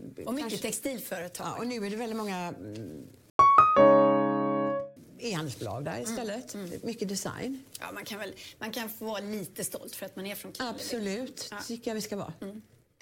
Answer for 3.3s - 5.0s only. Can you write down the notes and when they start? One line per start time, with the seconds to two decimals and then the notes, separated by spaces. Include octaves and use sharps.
3.39 C#6
3.58 D#6
3.76 C#3 G#3 D#4 C#5